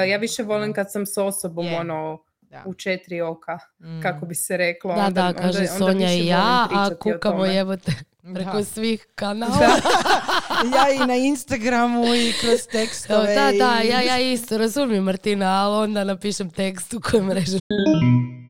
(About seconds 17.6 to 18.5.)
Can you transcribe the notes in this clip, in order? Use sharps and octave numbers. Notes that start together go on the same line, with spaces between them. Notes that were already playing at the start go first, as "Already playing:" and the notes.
G#3
G3
D#4
E3
B2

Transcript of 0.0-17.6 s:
Ja više volim kad sam s osobom, Je. ono, Da. u četiri oka, Mm. kako bi se reklo. Da, onda, da, kaže onda Sonja i ja, a kukamo jebote preko Da. svih kanala. ja i na Instagramu i kroz tekstove. Da, da, i- ja, ja isto razumijem Martina, ali onda napišem tekst u kojem režem